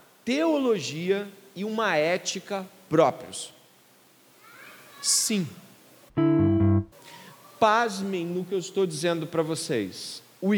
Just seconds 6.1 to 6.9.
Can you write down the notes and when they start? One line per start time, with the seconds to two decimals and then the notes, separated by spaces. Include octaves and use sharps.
6.17 D3 E4
6.39 G2
6.60 G2